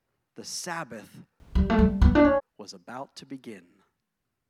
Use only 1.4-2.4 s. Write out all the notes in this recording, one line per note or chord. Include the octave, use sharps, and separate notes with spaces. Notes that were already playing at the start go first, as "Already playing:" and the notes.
G3
A3
G3
B3
D4
C#4